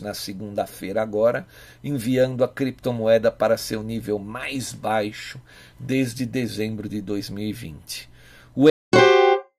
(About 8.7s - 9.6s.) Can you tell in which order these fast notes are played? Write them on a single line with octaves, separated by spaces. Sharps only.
F#4 C5 G4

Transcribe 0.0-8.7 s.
na segunda-feira, agora, enviando a criptomoeda para seu nível mais baixo desde dezembro de 2020. O